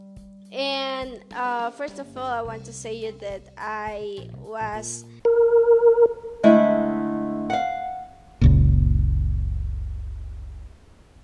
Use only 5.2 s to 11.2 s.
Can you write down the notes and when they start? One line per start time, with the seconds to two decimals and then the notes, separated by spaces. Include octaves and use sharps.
5.25 A#4
6.43 D3 G#3 A3 E4 E5
7.50 F5 F#5
8.41 F#1 C#2 A#2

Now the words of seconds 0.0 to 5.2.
And uh, first of all, I want to say you that I was